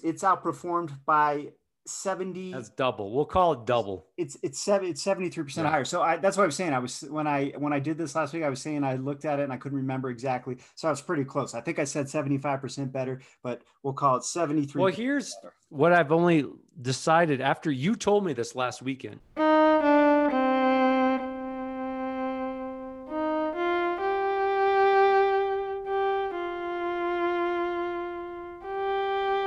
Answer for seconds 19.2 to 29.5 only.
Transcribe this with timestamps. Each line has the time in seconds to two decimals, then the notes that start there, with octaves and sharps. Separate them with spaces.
19.38 D#4
19.84 D4
20.31 C4
21.24 C4
23.09 D#4
23.56 F4
24.02 G4
25.88 G4
26.35 F4
28.67 G4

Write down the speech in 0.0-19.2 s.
It's outperformed by seventy. That's double. We'll call it double. it's it's seven. It's seventy-three percent higher. So I, that's what I was saying. I was when I when I did this last week. I was saying I looked at it and I couldn't remember exactly. So I was pretty close. I think I said seventy-five percent better, but we'll call it seventy-three. Well, here's what I've only decided after you told me this last weekend.